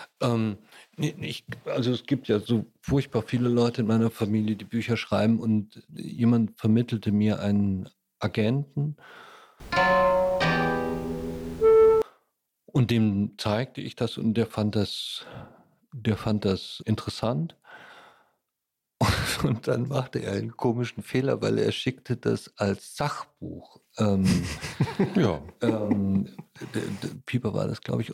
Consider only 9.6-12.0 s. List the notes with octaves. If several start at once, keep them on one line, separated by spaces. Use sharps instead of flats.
F#3 F4
E2 G4 D#5
A4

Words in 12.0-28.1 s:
und dem zeigte ich das und der fand das, der fand das interessant Und dann machte er einen komischen Fehler, weil er schickte das als Sachbuch. Ähm, ja. Ähm, Pieper war das, glaube ich.